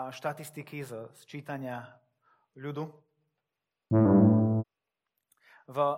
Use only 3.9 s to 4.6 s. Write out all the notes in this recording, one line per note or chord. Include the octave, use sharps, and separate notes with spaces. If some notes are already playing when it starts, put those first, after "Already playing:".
A2
G2
A2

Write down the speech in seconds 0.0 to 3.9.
štatistiky z sčítania ľudu.